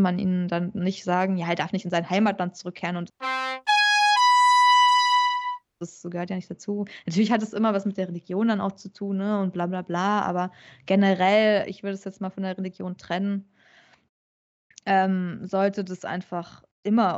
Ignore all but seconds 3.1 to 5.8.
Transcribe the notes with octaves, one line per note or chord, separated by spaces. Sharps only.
C4
G#5
B5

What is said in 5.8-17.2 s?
das gehört ja nicht dazu. Natürlich hat es immer was mit der Religion dann auch zu tun, ne, und bla bla bla, aber generell, ich würde es jetzt mal von der Religion trennen, ähm, sollte das einfach immer